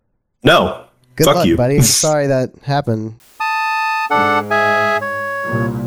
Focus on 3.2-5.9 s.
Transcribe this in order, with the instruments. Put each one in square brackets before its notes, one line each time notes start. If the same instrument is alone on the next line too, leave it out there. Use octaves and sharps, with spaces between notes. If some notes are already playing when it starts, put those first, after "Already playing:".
[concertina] A5 D#6
[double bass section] G#2 [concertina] D4 A4 F#5
[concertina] G#4 E5 G#5
C#5
[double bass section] C2 A#2